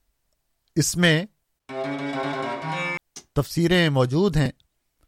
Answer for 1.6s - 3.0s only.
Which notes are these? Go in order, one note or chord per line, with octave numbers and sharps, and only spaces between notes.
C3
C#3
C#3
C3
C#3
C3
A#2
D#3
F3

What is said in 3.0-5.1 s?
تفسیریں موجود ہیں۔